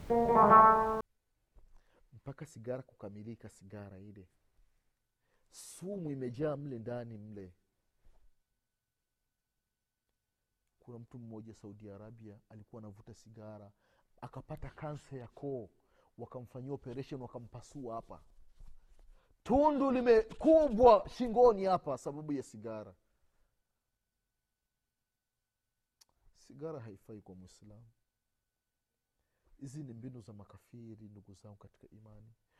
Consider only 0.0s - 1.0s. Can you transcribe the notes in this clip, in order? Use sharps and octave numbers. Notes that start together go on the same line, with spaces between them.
A#3
A#3
A3
G#3
A3